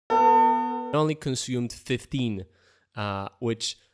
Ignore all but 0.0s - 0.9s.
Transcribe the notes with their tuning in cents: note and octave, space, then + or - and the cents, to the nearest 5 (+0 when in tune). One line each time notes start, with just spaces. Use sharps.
B3 +0 A4 +40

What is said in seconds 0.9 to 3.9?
only consumed 15, uh, which